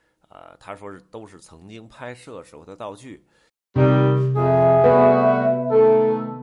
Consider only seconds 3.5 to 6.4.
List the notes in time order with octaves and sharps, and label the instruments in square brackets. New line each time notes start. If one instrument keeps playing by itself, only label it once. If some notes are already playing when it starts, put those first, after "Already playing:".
[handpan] C3 [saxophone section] D#3 G3
[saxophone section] F2 [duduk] G#4 [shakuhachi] E5
[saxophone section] G3 A3 F#4 [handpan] B3 B4
[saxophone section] D#3 A3 [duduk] A4